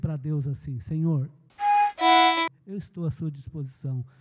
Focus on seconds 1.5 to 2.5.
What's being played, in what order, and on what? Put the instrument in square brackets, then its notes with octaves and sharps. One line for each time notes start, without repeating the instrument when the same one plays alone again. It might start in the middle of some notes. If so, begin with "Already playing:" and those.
[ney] G#5
[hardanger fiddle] E4 [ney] F#5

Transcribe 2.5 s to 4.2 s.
eu estou à sua disposição,